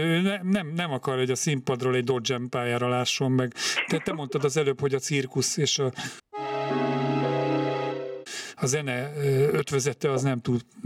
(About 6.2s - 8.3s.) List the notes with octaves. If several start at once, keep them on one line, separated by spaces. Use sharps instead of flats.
C#3 D#4 G#4 E5
B3 C4 G4
G4 B4 C5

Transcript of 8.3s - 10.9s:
a zene ötvözete az nem túl